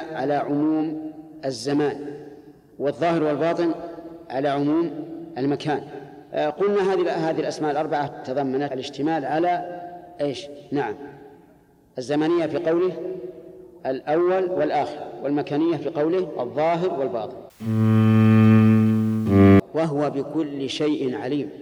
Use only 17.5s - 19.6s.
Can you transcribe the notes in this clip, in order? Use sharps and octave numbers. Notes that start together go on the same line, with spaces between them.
A2
G2